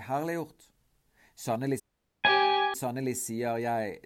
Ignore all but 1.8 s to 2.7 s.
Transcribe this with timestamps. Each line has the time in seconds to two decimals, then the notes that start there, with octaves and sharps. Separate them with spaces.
2.25 G4 G#5